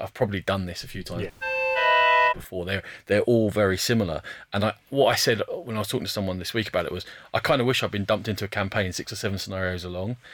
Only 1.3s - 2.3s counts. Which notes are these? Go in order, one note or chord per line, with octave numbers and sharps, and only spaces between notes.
C5 A5
B4 D#5 E5 A5 B5